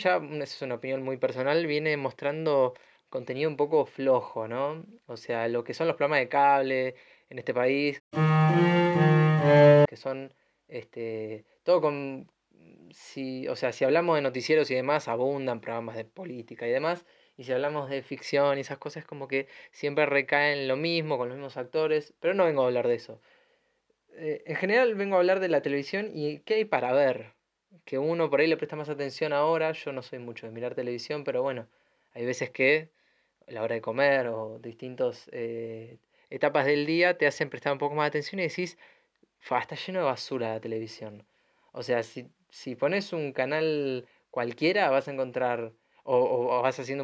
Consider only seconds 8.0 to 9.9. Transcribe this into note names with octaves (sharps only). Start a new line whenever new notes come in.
D#3
F3
D#3
D3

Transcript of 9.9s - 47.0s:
que son este, todo con si, o sea, si hablamos de noticieros y demás, abundan programas de política y demás. Y si hablamos de ficción y esas cosas, como que siempre recaen lo mismo, con los mismos actores. Pero no vengo a hablar de eso. Eh, en general vengo a hablar de la televisión y qué hay para ver. Que uno por ahí le presta más atención ahora. Yo no soy mucho de mirar televisión, pero bueno, hay veces que la hora de comer o distintas eh, etapas del día te hacen prestar un poco más atención y decís, está lleno de basura la televisión. O sea, si si pones un canal cualquiera, vas a encontrar, o, vas haciendo